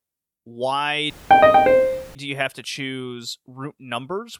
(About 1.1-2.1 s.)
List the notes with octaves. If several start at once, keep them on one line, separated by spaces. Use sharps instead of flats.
G5
D#5
G5
C5